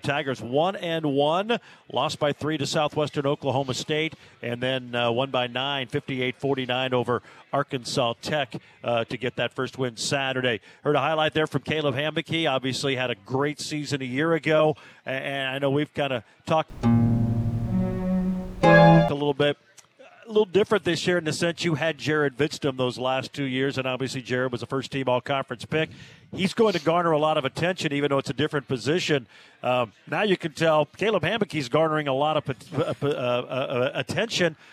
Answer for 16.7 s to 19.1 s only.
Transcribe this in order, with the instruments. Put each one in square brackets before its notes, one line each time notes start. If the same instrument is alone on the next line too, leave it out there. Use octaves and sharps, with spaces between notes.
[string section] G#1 [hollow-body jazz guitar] A#2
[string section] F#3
[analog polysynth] E3 G#5 [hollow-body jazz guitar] G#3 C5 [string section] D5 F5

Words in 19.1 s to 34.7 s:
a little bit a little different this year in the sense you had Jared Vitztum those last two years, and obviously Jared was a first team all conference pick. He's going to garner a lot of attention, even though it's a different position. Um, now you can tell Caleb Hammockey's garnering a lot of uh, uh, uh, attention.